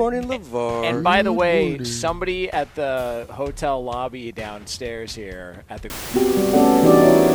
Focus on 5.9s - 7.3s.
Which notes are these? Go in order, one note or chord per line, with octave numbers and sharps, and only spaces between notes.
B3 C4 F#4 G4
G3
A3 B3 C#4 A4 D5 F#5
E3 D4 D#4 F#4 G4 D5
E4 F#4 C#5 E5
A#4